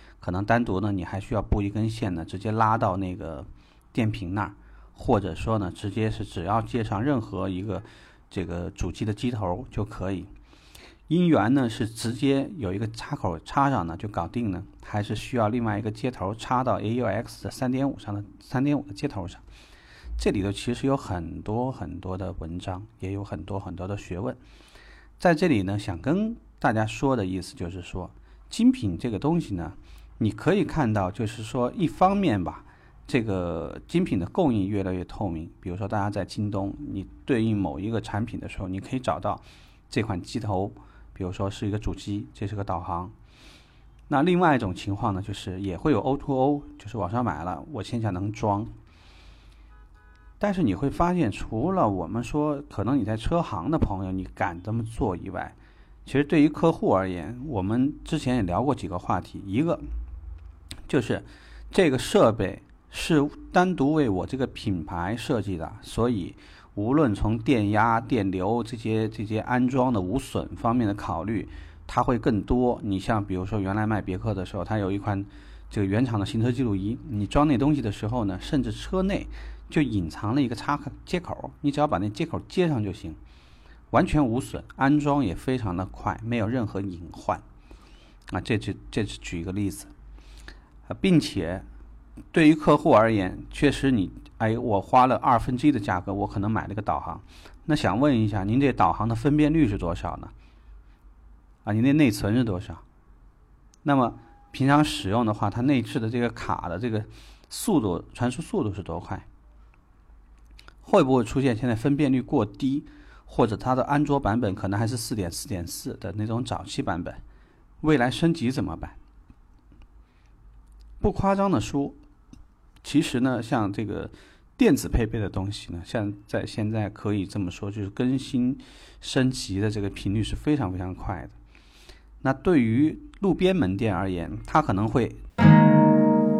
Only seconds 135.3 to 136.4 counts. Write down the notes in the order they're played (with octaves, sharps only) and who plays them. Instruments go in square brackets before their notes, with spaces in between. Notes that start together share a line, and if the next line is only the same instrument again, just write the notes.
[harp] D#3 G#3 A#3